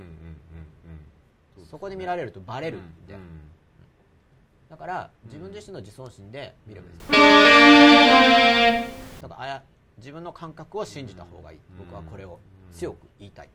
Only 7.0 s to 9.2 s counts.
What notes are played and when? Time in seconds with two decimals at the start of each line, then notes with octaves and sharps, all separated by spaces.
7.13 G#3 D4
7.45 A#3
8.09 C4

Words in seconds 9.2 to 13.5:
だからあや自分の感覚を信じた方がいい。うん。僕はこれを強く言いたい。